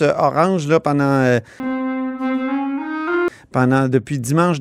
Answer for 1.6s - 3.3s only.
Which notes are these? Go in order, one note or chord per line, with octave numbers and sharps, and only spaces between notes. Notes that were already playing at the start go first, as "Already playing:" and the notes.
Already playing: C4
C4
C4
C#4
D#4
F4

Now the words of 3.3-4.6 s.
pendant depuis dimanche